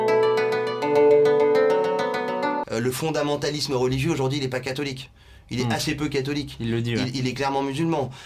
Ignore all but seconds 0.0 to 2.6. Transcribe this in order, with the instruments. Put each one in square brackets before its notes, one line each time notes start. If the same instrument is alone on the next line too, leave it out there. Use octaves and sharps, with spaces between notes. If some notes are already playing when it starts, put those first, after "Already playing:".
Already playing: [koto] B2 A3
E4
D5
B3
B3
D5
D3
D3
D3
B3
D3
C4
F#3
F#3
B3
B3
F#3
D4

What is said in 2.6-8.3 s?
le fondamentalisme religieux, aujourd'hui, il n'est pas catholique. Il est hmm. assez peu catholique. Il le dit. Il, est clairement musulman.